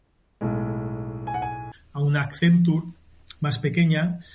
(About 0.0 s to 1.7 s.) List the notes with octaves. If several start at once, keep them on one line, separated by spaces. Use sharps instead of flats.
B1 A2 G#3
G#5
F#5
G#5